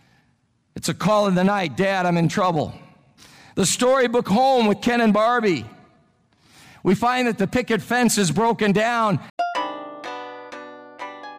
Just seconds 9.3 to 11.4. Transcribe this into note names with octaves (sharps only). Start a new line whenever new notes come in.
F5
C3 D#3 G#3 D4 B5
B2 B3 D4
B2 B3 D4
B2 G3 D4 B5
G#5